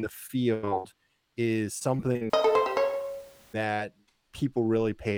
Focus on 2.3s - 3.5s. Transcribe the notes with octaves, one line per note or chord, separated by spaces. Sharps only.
D#5
A4
C5
G4
C#5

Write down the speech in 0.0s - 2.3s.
the field is something